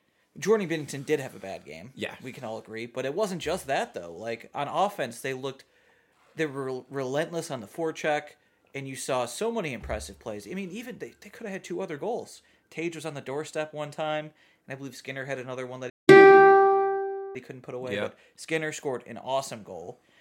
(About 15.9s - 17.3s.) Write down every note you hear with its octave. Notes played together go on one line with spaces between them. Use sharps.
G4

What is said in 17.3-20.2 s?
he couldn't put away. Yep. But Skinner scored an awesome goal.